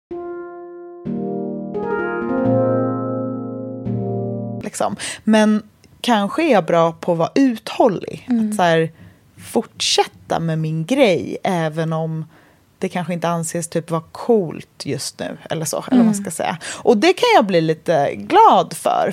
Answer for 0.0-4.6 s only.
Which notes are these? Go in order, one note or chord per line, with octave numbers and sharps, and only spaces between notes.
F4
D#3 G3 A#3
G#4
A#4
G#4
F4
A#3
C4
A#3
A#2 G#3 C4
A#2 G3 A#3